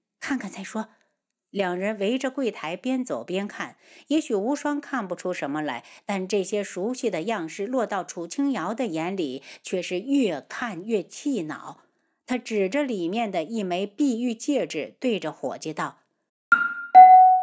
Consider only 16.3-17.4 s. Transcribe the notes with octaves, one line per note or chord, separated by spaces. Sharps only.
F6
F#5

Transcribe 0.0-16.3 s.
看看再说。两人围着柜台边走边看，也许无双看不出什么来，但这些熟悉的样式落到楚清瑶的眼里，却是越看越气恼。他指着里面的一枚碧玉戒指，对着伙计道